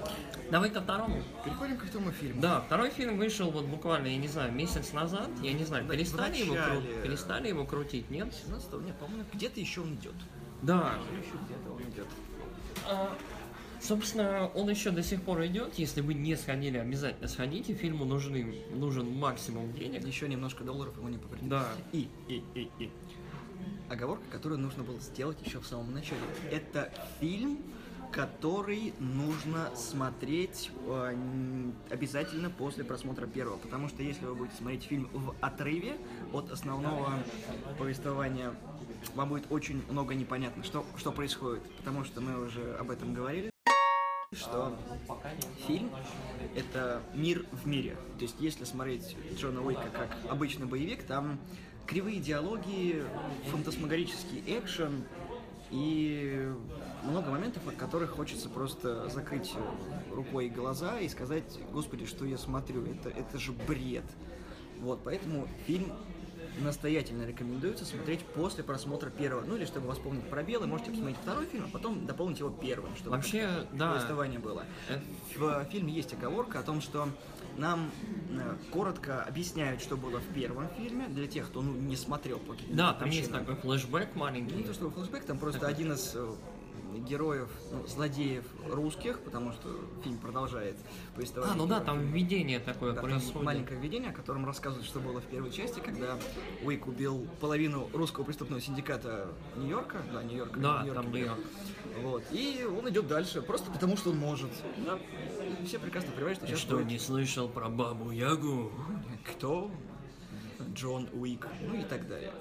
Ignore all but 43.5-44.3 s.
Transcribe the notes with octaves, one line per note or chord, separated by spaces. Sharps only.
C#5 A#5